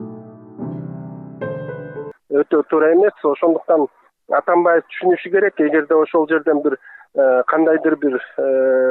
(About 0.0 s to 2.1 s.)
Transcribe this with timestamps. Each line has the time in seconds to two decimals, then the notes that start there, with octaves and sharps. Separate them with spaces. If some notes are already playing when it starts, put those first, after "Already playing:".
Already playing: B1 A2 F#3 A3
0.58 D2 C3 E3 G3
1.41 E1 D2 D3 C5
1.68 B4
1.96 A4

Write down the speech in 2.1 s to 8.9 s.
өтө туура эмес. Ошондуктан атамбаев түшүнүшү керек. Эгерде ошол жерден бир кандайдыр бир